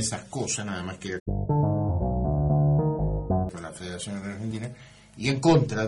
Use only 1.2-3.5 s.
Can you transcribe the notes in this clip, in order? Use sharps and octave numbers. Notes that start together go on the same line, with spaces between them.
G1
D3
G#2
F2
B1
D2
D2
D#3
G#1
F#2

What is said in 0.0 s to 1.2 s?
esas cosas, nada más que